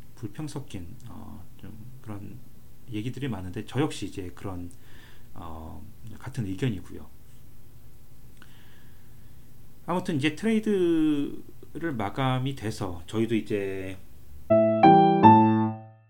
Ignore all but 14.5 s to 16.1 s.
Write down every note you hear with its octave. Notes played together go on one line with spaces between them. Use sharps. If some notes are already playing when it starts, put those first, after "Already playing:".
Already playing: A2 E5
E3 G3 G5
A2 A5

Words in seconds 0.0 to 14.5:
불평 섞인 어, 좀 그런 얘기들이 많은데 저 역시 이제 그런 어, 같은 의견이고요. 아무튼 이제 트레이드를 마감이 돼서 저희도 이제